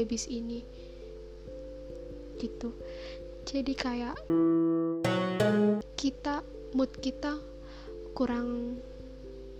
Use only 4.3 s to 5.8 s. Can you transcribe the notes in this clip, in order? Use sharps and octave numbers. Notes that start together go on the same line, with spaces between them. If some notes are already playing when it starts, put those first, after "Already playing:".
Already playing: E3
F#3
G#3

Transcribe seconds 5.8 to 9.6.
kita mood kita kurang